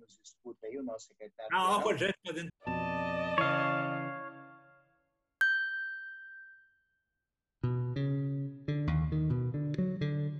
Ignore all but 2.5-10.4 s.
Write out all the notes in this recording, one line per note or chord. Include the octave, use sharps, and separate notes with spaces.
F2 B2 D5 D#5 A5
C#3 E3 C#5 F5
G6
B2
C#3
D3
D#2
D#3
B2
D3
F#3
D3